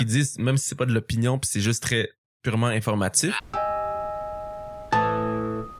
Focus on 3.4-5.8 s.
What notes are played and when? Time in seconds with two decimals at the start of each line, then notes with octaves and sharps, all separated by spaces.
3.54 G4 D#5 G#5 E6
4.92 A2 E3 A5 D#6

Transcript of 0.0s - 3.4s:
qu'ils disent, même si c'est pas de l'opinion, puis c'est juste très purement informatif.